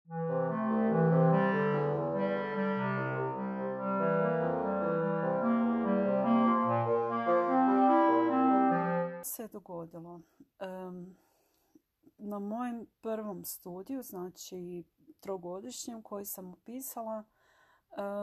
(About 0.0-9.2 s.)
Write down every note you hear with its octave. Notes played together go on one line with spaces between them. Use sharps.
E3
C3
A3
C2
E3
C3
G3
D3
E2
E2
G3
D3
G3
C3
C2
C2
G3
C3
G3
E3
A#3
F2
G3
E3
G3
C3
A#3
E2
G3
C3
A#3
F3
A#2
A#2
A#3
F3
C4
G3
E4
A#2
C4
G3
F3